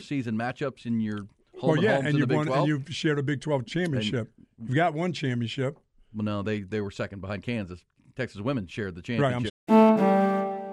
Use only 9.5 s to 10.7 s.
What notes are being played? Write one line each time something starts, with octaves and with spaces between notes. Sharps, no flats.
A3
G3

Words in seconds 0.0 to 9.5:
season matchups in your well, yeah, and you've won, 12. and you've shared a Big Twelve championship. You've got one championship. Well, no, they they were second behind Kansas. Texas women shared the Right, championship.